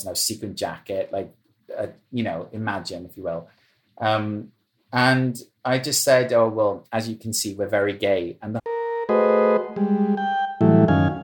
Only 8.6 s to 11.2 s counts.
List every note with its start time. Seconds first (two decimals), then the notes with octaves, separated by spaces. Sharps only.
8.66 A#4
9.09 A3 F#4 G#4 B4 C5 D#5
9.76 G3 G#3
10.17 G5
10.61 A2 E3 F#3 G3 A3 E4
10.88 F#2 D#3 C#4 F5 G#5